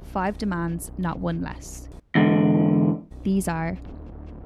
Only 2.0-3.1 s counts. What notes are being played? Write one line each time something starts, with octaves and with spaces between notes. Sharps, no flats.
E2 G#2 D3